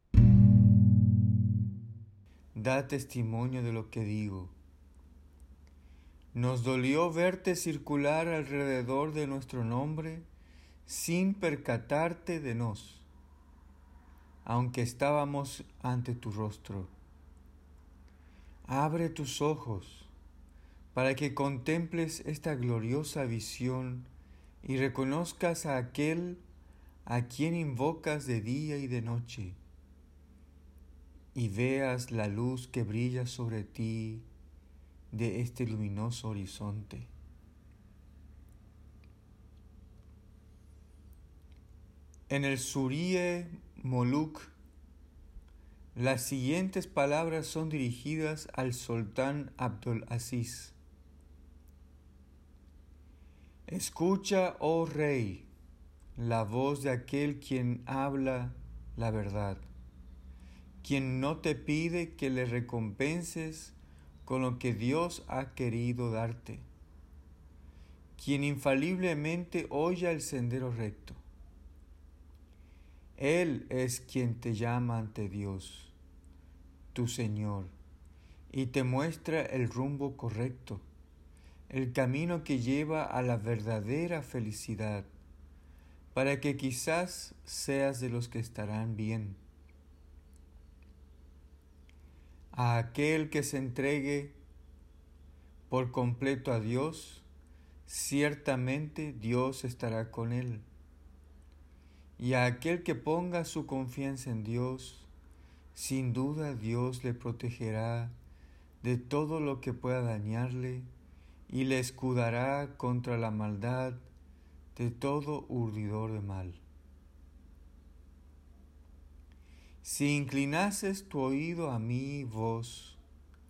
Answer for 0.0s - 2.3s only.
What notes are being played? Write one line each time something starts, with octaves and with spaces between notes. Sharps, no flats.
G2 A#2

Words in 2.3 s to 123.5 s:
da testimonio de lo que digo. Nos dolió verte circular alrededor de nuestro nombre sin percatarte de nos, aunque estábamos ante tu rostro. Abre tus ojos para que contemples esta gloriosa visión y reconozcas a aquel a quien invocas de día y de noche, y veas la luz que brilla sobre ti de este luminoso horizonte. En el Surie Moluk, las siguientes palabras son dirigidas al sultán Abdul Aziz. Escucha, oh rey, la voz de aquel quien habla la verdad, quien no te pide que le recompenses con lo que Dios ha querido darte, quien infaliblemente oye el sendero recto él es quien te llama ante Dios, tu Señor, y te muestra el rumbo correcto, el camino que lleva a la verdadera felicidad, para que quizás seas de los que estarán bien. A aquel que se entregue por completo a Dios, ciertamente Dios estará con él y a aquel que ponga su confianza en Dios, sin duda Dios le protegerá de todo lo que pueda dañarle y le escudará contra la maldad de todo urdidor de mal. Si inclinases tu oído a mi voz